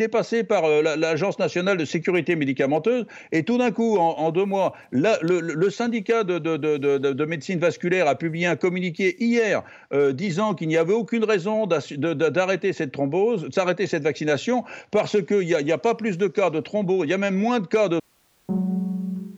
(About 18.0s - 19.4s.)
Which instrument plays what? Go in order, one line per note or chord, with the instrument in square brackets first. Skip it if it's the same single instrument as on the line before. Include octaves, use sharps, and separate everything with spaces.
[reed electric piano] F#3 G#3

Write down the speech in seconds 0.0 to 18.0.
est passé par l'agence nationale de sécurité médicamenteuse et tout d'un coup, en, deux mois, le, syndicat de, de, médecine vasculaire a publié un communiqué hier disant qu'il n'y avait aucune raison d'arrêter cette thrombose, d'arrêter cette vaccination parce qu'il n'y a, pas plus de cas de thrombose, il y a même moins de cas de